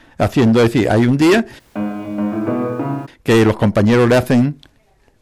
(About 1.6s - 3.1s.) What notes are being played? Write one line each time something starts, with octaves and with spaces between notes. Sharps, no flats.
G#2
G#2
G#2
A2
B2
C#3